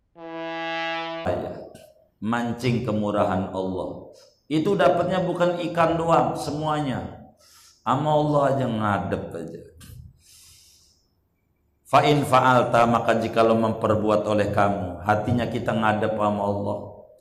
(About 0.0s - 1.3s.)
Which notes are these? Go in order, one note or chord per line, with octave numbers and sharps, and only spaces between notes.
E3